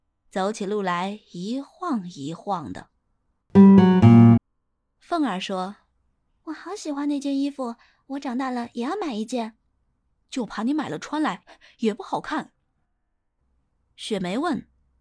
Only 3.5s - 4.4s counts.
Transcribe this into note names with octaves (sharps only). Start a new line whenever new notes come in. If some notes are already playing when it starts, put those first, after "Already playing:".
G3
F#3
A#2